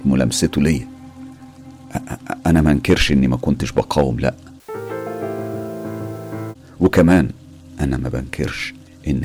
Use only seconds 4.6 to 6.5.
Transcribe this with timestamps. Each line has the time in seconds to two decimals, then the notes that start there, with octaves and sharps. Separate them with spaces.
4.68 A4
4.74 A2 G4 A#4
4.90 E3 A4 C5
5.06 A3 F4
5.21 A2 E4 G4
5.38 A2
5.53 A2
5.68 E3
5.84 A2
6.00 A2
6.16 E3
6.32 A2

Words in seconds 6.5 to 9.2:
وكمان أنا ما بنكرش إن